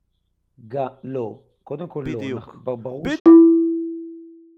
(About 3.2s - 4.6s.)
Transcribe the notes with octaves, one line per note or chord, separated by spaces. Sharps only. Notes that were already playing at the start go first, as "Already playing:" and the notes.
E4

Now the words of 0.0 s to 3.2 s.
גם, לא. קודם כל בדיוק. לא. ברור בדיוק.